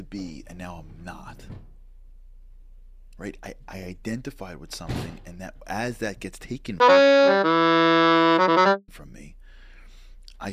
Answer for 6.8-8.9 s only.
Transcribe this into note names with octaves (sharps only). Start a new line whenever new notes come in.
B3
F#3 C#4
G3
E3
F#3
E3
F#3
G3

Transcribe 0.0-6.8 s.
to be, and now I'm not. Right? I, I identified with something, and that as that gets taken